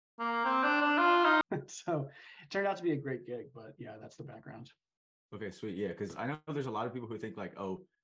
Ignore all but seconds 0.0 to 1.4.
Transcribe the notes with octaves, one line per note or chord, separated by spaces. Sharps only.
A#3
C4
D4
D4
F4
D#4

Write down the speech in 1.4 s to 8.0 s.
so it turned out to be a great gig, but yeah, that's the background. Okay, sweet. Yeah, because I know there's a lot of people who think like, oh,